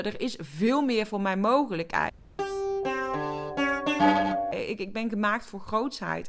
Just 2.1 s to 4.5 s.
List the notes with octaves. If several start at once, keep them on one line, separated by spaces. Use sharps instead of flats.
G4
C4
D3
C#4
D4
F#2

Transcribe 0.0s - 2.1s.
Er is veel meer voor mij mogelijk.